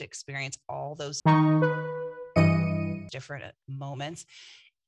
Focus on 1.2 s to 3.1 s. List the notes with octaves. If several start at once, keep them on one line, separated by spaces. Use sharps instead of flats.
D#3 D#4 C#6
B4
G2 E3 D#5 C#7 D#7